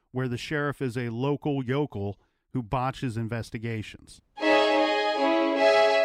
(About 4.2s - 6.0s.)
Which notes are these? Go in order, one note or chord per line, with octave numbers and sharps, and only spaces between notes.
D#4 G#4 C#5 E5 G#5
G#4 D#5 G#5
C#4 E4 G#4 C#5
G#4 C#5 E5 G#5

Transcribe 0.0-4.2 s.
where the sheriff is a local yokel who botches investigations.